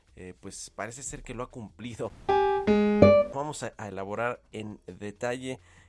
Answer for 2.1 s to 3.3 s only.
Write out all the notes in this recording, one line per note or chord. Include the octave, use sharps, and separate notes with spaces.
G4 G#5
G#3
D5